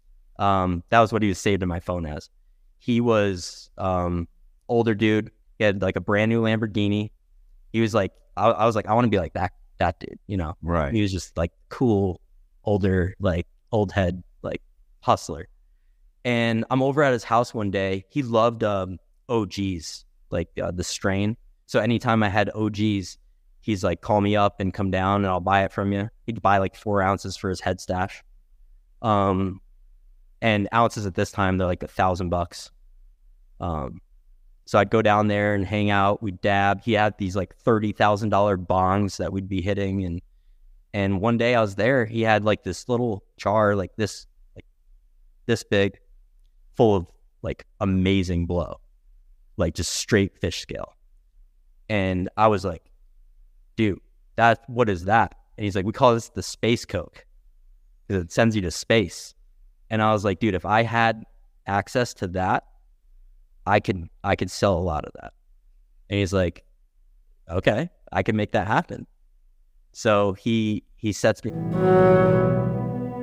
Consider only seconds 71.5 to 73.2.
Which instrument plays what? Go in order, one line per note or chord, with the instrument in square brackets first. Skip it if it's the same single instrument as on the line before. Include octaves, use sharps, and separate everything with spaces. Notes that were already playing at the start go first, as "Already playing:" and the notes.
Already playing: [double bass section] B1 A2 E3 G3 B3
[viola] F#3
[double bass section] B3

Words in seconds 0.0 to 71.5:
Um, that was what he was saved in my phone as. He was um, older dude. He had like a brand new Lamborghini. He was like, I, I was like, I want to be like that that dude, you know. Right. He was just like cool, older, like old head, like hustler. And I'm over at his house one day. He loved um, OGs, like uh, the strain. So anytime I had OGs, he's like, call me up and come down and I'll buy it from you. He'd buy like four ounces for his head stash. Um, and ounces at this time, they're like a thousand bucks. Um, so I'd go down there and hang out. We'd dab. He had these like thirty thousand dollar bongs that we'd be hitting, and and one day I was there. He had like this little jar, like this, like this big, full of like amazing blow, like just straight fish scale. And I was like, dude, that what is that? And he's like, we call this the space coke because it sends you to space. And I was like, dude, if I had access to that, I could I could sell a lot of that. And he's like, okay, I can make that happen. So he he sets me.